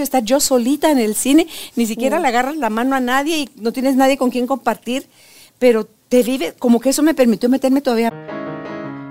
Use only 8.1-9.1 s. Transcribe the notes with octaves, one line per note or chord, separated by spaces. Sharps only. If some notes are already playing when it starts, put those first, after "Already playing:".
D#3
G#3 C#4 E4
D#3
G#3 C#4 E4
C#3